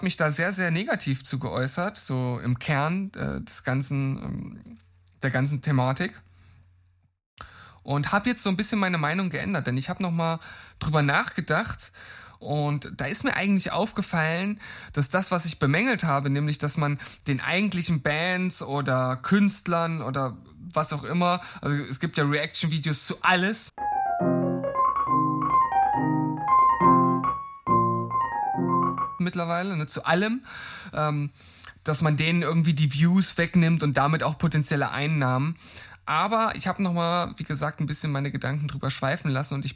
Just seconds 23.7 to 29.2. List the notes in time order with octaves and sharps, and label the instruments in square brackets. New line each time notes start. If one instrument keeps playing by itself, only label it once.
[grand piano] G#5
G5
F5
C3 F3 D#5
C#5
C#5
C6
C#6
C#6
C3 D#3 C6
C#6
C6
A#5
G5
G#5
C3 D#3 A#5
G#5
C6
C6
A#5
C3 F3 C6
C#6
A#2 F3 C6
C6
A#5
G#5
G5
C3 F3 A#5
C6
C#6
C#6